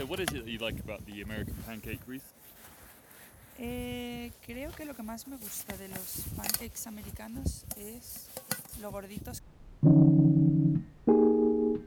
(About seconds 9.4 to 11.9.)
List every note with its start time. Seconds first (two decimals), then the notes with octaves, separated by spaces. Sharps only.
9.83 D3 E3 F3 C#4 D#4
11.07 A#3 D#4 G4 G#4